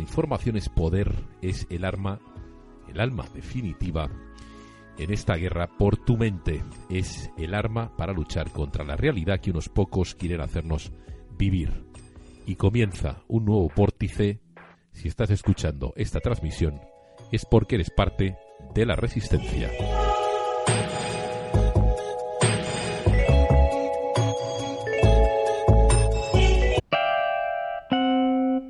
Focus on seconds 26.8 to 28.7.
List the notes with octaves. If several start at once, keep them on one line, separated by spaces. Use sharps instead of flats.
D5 E5 F5 G5
C4 F#5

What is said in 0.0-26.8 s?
información es poder, es el arma, el alma definitiva en esta guerra por tu mente. Es el arma para luchar contra la realidad que unos pocos quieren hacernos vivir. Y comienza un nuevo vórtice. Si estás escuchando esta transmisión, es porque eres parte de la resistencia.